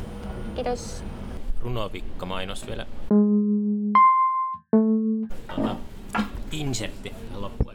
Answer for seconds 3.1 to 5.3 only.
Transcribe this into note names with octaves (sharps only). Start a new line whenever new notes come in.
G#3
C6
A3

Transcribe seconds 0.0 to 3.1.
Kiitos. Runovikka mainos vielä.